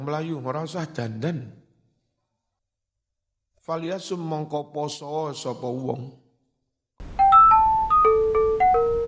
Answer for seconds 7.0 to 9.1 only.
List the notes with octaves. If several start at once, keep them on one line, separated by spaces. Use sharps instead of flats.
G5
E6
A5
D#6
A4
A4
F#5
A#4